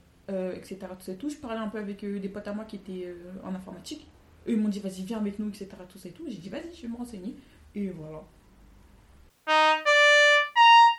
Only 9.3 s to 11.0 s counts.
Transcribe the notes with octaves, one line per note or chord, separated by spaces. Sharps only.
D#4
D5
A#5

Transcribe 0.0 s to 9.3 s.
euh, etc. Tout ça et tout. Je parlais un peu avec euh, des potes à moi qui étaient euh, en informatique. Eux, ils m'ont dit, vas-y, viens avec nous, etc. Tout ça et tout. J'ai dit, vas-y, je vais me renseigner. Et voilà.